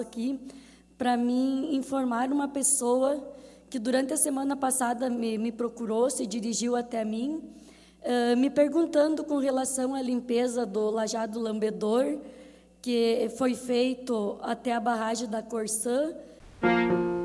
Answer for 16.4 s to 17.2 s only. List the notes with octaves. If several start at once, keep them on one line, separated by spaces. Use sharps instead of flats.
F3 A#3
F3